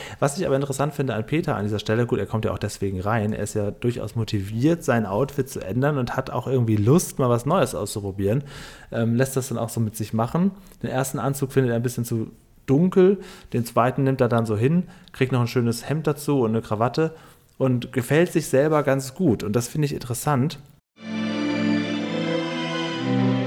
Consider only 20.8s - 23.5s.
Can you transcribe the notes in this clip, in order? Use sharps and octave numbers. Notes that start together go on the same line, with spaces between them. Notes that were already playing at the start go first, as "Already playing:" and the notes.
A2 F3 A3 D4 D5 D6
E3 B3 E4 C5 C6
B4 B5
B2 G3 C4